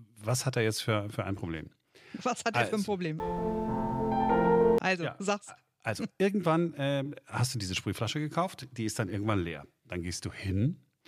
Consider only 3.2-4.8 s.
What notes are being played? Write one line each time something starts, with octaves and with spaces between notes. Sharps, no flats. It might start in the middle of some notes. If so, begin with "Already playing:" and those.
Already playing: F3 A4 A5
A3
C3
A3
G5
A5
F3 A#4 A#5
A3